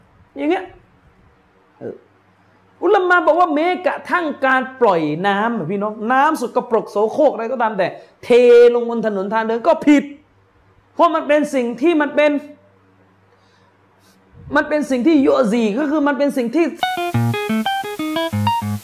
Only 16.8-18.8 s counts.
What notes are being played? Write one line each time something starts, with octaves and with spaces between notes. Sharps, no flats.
F#5
F4
A#2
G#4
A3
G5
G#4
D#4
E4
G#2
A#5
G#2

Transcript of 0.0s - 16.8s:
อย่างเงี้ยอุลามะบอกว่าแม้กระทั่งการปล่อยน้ำพี่น้องน้ำสุกกระปรกโสโครกอะไรก็ตามแต่เทลงบนถนนทางเดินก็ผิดเพราะมันเป็นสิ่งที่มันเป็นมันเป็นสิ่งที่ยุซีก็คือมันเป็นสิ่งที่